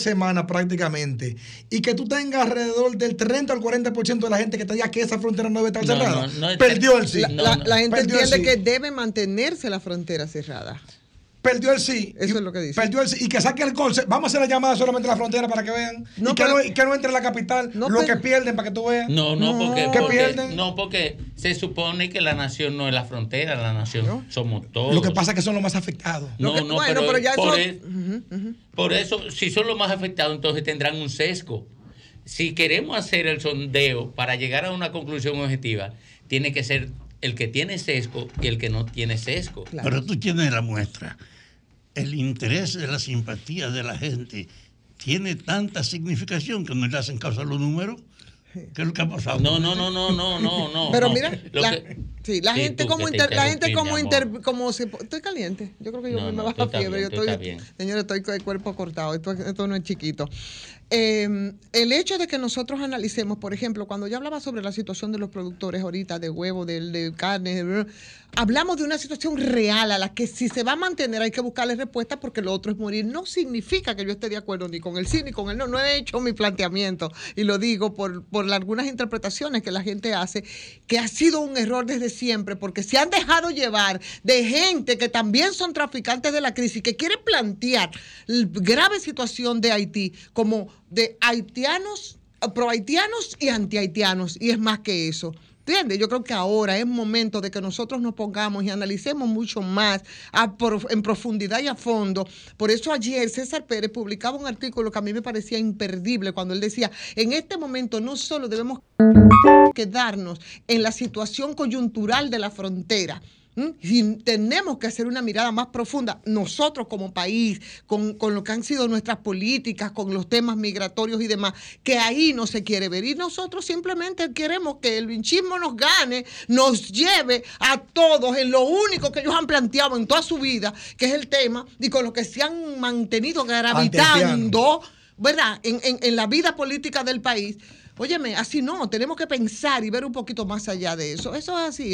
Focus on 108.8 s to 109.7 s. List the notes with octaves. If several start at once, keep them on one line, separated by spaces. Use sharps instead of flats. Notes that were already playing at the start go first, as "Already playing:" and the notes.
A3
D2 G#2 G#3 A3
C#6 D#6
D4 G4 C#5 A5